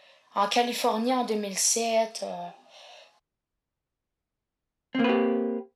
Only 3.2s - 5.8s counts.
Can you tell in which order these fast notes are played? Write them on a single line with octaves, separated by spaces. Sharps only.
C4 A#3 B4 G4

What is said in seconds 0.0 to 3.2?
en Californie en 2007. euh,